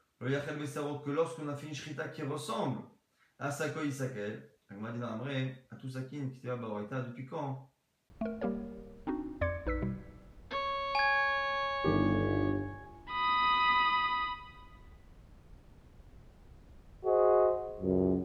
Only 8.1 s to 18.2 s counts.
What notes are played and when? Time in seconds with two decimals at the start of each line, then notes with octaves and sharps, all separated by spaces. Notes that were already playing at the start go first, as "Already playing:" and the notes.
8.21 A3 A#4
8.41 G3 A#3 G4 A#4 C#5
9.07 C4 D4 D#4 F#4
9.41 F2 D5 C6 D6 G#6 C#7
9.66 A#1 D#4 B4 E6 B6
9.82 B2 G3
10.50 C#5
10.95 G#5 G#6
11.84 G1 D#3 G4
13.11 B5 D#6
17.04 F#4 G#4 C5 D#5
17.81 C#2 F#2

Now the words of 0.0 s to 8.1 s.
le Yachel que lorsqu'on a fait une shrita qui ressemble à Sako Isakel, m'a dit à tout Sakin qui était à depuis quand